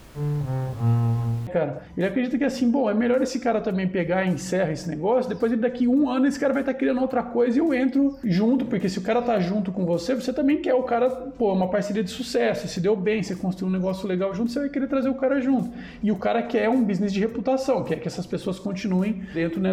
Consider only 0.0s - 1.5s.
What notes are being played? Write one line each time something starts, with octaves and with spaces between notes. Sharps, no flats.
D3
C3
A#2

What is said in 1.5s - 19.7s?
cara? Ele acredita que assim, bom, é melhor esse cara também pegar e encerra esse negócio, depois ele daqui um ano esse cara vai estar tá criando outra coisa e eu entro junto, porque se o cara tá junto com você, você também quer o cara, pô, uma parceria de sucesso, se deu bem, você construiu um negócio legal junto, você vai querer trazer o cara junto. E o cara quer um business de reputação, quer que essas pessoas continuem dentro né,